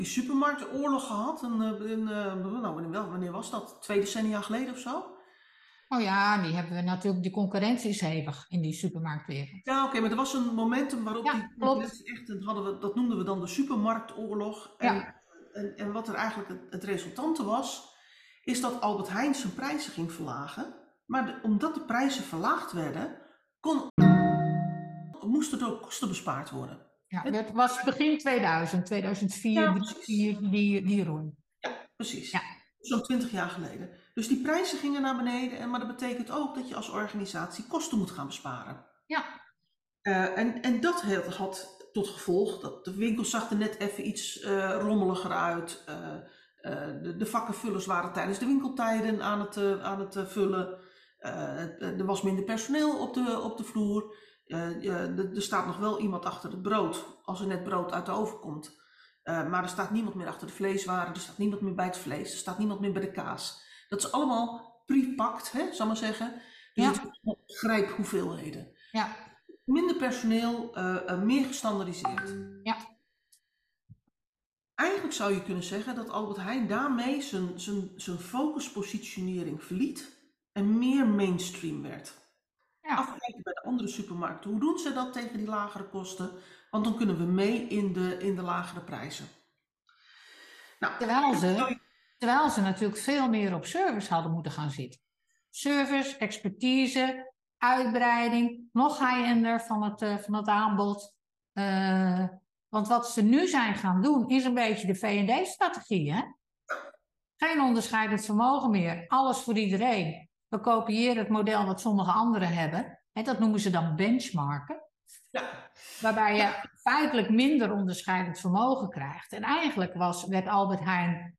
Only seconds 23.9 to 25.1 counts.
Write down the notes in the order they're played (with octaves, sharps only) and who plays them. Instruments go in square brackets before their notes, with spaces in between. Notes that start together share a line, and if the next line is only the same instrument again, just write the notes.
[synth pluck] D#3 F#3 F5 A#6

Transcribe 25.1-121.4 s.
moesten er ook kosten bespaard worden. Ja, het was begin 2000, 2004, Ja, die, die, die, roei. Precies. Ja. Zo'n 20 jaar geleden. Dus die prijzen gingen naar beneden, en, maar dat betekent ook dat je als organisatie kosten moet gaan besparen. Ja. Eh, en, en dat had, tot gevolg dat de winkel zag er net even iets eh, rommeliger uit. Eh, de, de vakkenvullers waren tijdens de winkeltijden aan het, aan het vullen. Eh, er was minder personeel op de, op de vloer. Eh, je- er staat nog wel iemand achter het brood, als er net brood uit de oven komt. Eh, maar er staat niemand meer achter de vleeswaren, er staat niemand meer bij het vlees, er staat niemand meer bij de kaas. Dat is allemaal pre-pakt, hè, zal ik maar zeggen. Dus Ja. het is allemaal grijphoeveelheden. Ja, Minder personeel, eh, eh, meer gestandardiseerd. Ja. Eigenlijk zou je kunnen zeggen dat Albert Heijn daarmee zijn, zijn, zijn focuspositionering verliet en meer mainstream werd. Ja. Afkijken bij de andere supermarkten. Hoe doen ze dat tegen die lagere kosten? Want dan kunnen we mee in de, in de lagere prijzen. Nou, terwijl ze, terwijl ze natuurlijk veel meer op service hadden moeten gaan zitten. Service, expertise, uitbreiding, nog high-ender van het, eh, van het aanbod. Eh, want wat ze nu zijn gaan doen, is een beetje de V&D-strategie. Hè? Geen onderscheidend vermogen meer. Alles voor iedereen. We kopiëren het model wat sommige anderen hebben. En dat noemen ze dan benchmarken. Ja. Waarbij je feitelijk minder onderscheidend vermogen krijgt. En eigenlijk was, werd Albert Heijn